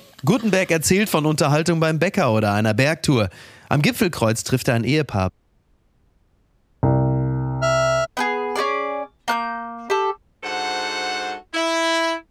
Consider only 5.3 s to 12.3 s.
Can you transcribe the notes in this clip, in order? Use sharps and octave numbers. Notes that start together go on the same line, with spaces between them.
C2
E5 F6
B3 G4 G#4
C#4 F#4 G#4 D5
A#3 F#6 G6
G4 A4
G#2 D4 F#4 A4 C5 F#5
E4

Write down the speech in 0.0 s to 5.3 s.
Gutenberg erzählt von Unterhaltung beim Bäcker oder einer Bergtour. Am Gipfelkreuz trifft er ein Ehepaar.